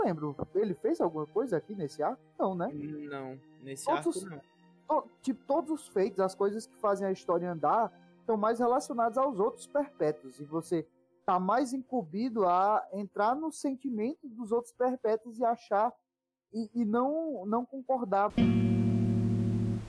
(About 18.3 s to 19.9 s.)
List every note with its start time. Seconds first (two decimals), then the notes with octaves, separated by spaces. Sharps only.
18.38 A2 F#3 A#3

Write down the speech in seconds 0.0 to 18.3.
lembro. Ele fez alguma coisa aqui nesse arco? Não, né? Não, nesse Todos- arco não. To- tipo, todos os feitos, as coisas que fazem a história andar, estão mais relacionados aos outros perpétuos. E você tá mais incumbido a entrar no sentimento dos outros perpétuos e achar e, e não, não concordar